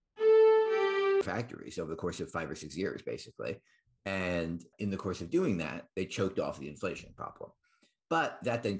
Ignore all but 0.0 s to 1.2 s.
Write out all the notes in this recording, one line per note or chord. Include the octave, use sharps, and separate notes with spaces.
A4
G4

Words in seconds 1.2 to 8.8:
factories over the course of five or six years, basically. And in the course of doing that, they choked off the inflation problem. But that then